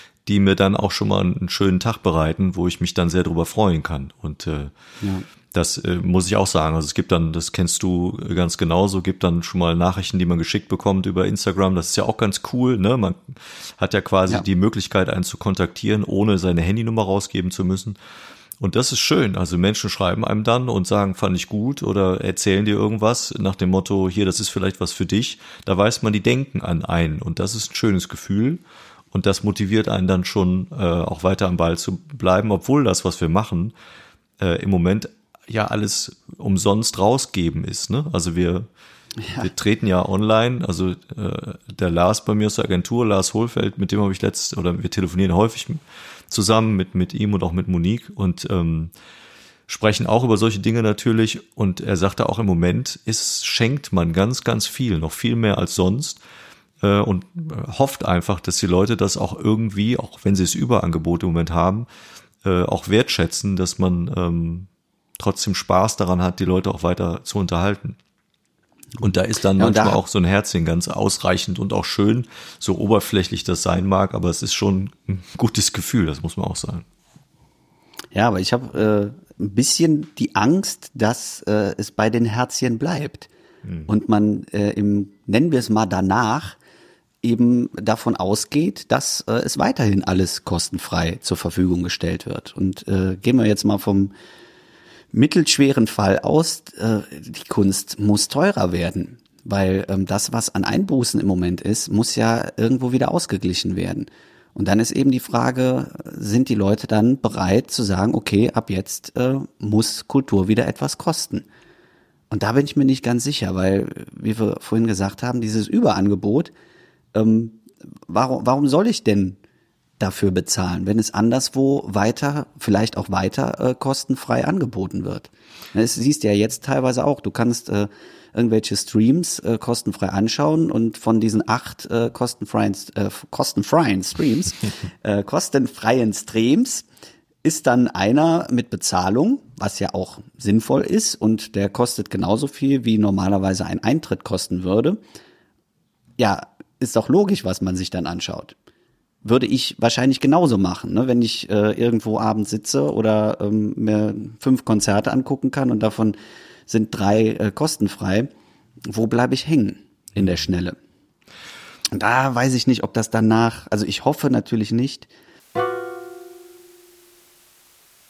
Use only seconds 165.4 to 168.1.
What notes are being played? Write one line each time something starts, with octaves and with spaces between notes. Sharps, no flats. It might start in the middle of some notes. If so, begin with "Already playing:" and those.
F4 F#4 B4 F#5 C#6 D6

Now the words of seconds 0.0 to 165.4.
die mir dann auch schon mal einen schönen Tag bereiten, wo ich mich dann sehr drüber freuen kann. Und äh, das äh, muss ich auch sagen. Also es gibt dann, das kennst du ganz genauso, gibt dann schon mal Nachrichten, die man geschickt bekommt über Instagram. Das ist ja auch ganz cool. Ne? Man hat ja quasi Ja. die Möglichkeit, einen zu kontaktieren, ohne seine Handynummer rausgeben zu müssen. Und das ist schön. Also Menschen schreiben einem dann und sagen, fand ich gut oder erzählen dir irgendwas nach dem Motto, hier, das ist vielleicht was für dich. Da weiß man, die denken an einen. Und das ist ein schönes Gefühl. Und das motiviert einen dann schon, äh, auch weiter am Ball zu bleiben, obwohl das, was wir machen, äh, im Moment ja alles umsonst rausgeben ist. Ne? Also wir, wir treten ja online. Also äh, der Lars bei mir aus der Agentur, Lars Hohlfeld, mit dem habe ich letzt, oder wir telefonieren häufig zusammen mit, mit ihm und auch mit Monique und ähm, sprechen auch über solche Dinge natürlich. Und er sagte auch im Moment, ist, schenkt man ganz, ganz viel, noch viel mehr als sonst. Äh, und äh, hofft einfach, dass die Leute das auch irgendwie, auch wenn sie es Überangebot im Moment haben, äh, auch wertschätzen, dass man ähm, trotzdem Spaß daran hat, die Leute auch weiter zu unterhalten. Und da ist dann Ja, und da- manchmal auch so ein Herzchen ganz ausreichend und auch schön, so oberflächlich das sein mag, aber es ist schon ein gutes Gefühl, das muss man auch sagen. Ja, aber ich habe äh, ein bisschen die Angst, dass äh, es bei den Herzchen bleibt. Und man äh, im, nennen wir es mal danach, eben davon ausgeht, dass äh, es weiterhin alles kostenfrei zur Verfügung gestellt wird. Und äh, gehen wir jetzt mal vom mittelschweren Fall aus, äh, die Kunst muss teurer werden, weil ähm, das, was an Einbußen im Moment ist, muss ja irgendwo wieder ausgeglichen werden. Und dann ist eben die Frage, sind die Leute dann bereit zu sagen, okay, ab jetzt äh, muss Kultur wieder etwas kosten? Und da bin ich mir nicht ganz sicher, weil, wie wir vorhin gesagt haben, dieses Überangebot, ähm, warum, warum soll ich denn dafür bezahlen, wenn es anderswo weiter, vielleicht auch weiter äh, kostenfrei angeboten wird. Das siehst du ja jetzt teilweise auch. Du kannst äh, irgendwelche Streams äh, kostenfrei anschauen und von diesen acht äh, kostenfreien, äh, kostenfreien Streams, äh, kostenfreien Streams ist dann einer mit Bezahlung, was ja auch sinnvoll ist und der kostet genauso viel, wie normalerweise ein Eintritt kosten würde. Ja, ist doch logisch, was man sich dann anschaut würde ich wahrscheinlich genauso machen, ne? wenn ich äh, irgendwo abends sitze oder ähm, mir fünf Konzerte angucken kann und davon sind drei äh, kostenfrei. Wo bleibe ich hängen in der Schnelle? Und da weiß ich nicht, ob das danach, also ich hoffe natürlich nicht,